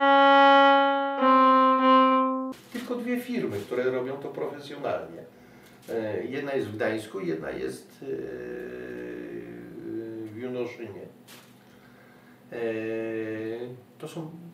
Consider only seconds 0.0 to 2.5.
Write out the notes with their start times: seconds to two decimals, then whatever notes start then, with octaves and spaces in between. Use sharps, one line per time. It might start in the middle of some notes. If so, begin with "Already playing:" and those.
Already playing: C#4
1.19 C4
1.81 C4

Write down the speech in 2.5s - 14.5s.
tylko dwie firmy, które robią to profesjonalnie. E, Jedna jest w Gdańsku, jedna jest e, w Junoszynie. E, To są